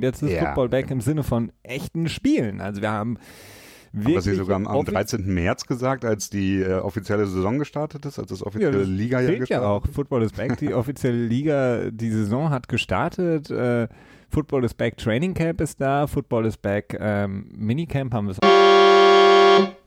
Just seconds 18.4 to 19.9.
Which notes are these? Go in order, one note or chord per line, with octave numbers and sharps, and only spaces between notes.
G3 F4 C#5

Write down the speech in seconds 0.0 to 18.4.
Jetzt ist ja. Football back im Sinne von echten Spielen. Also wir haben Wirklich Haben Sie sogar am, am 13. März gesagt, als die äh, offizielle Saison gestartet ist, als das offizielle ja, Liga ja gestartet ja auch. Football is back, die offizielle Liga, die Saison hat gestartet. Äh, Football is back, Training Camp ist da, Football is back, ähm, Minicamp haben wir es